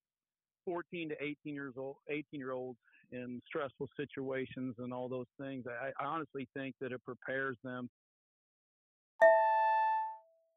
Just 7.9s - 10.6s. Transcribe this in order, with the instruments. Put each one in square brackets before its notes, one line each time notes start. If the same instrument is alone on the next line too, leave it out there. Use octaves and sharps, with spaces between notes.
[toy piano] E5 [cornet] A5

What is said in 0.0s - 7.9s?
14 to 18 years old, 18 year olds in stressful situations and all those things, I, I honestly think that it prepares them